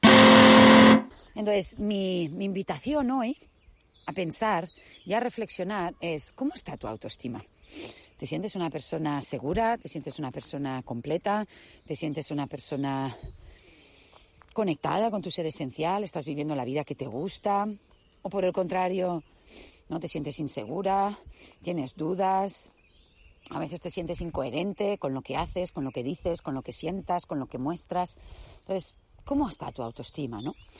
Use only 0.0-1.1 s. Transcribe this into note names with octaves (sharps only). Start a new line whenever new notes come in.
A3 C4 F#4 C5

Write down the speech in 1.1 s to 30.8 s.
Entonces, mi, mi invitación hoy a pensar y a reflexionar es, ¿cómo está tu autoestima? ¿Te sientes una persona segura? ¿Te sientes una persona completa? ¿Te sientes una persona conectada con tu ser esencial? ¿Estás viviendo la vida que te gusta? ¿O por el contrario, no te sientes insegura? ¿Tienes dudas? A veces te sientes incoherente con lo que haces, con lo que dices, con lo que sientas, con lo que muestras. Entonces, ¿cómo está tu autoestima, no?